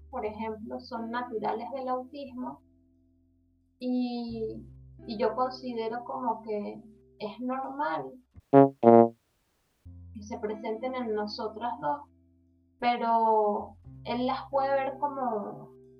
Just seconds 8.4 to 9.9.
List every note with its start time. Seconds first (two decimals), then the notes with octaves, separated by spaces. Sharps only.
8.53 C#3
8.83 A#2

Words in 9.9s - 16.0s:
que se presenten en nosotras dos, pero él las puede ver como,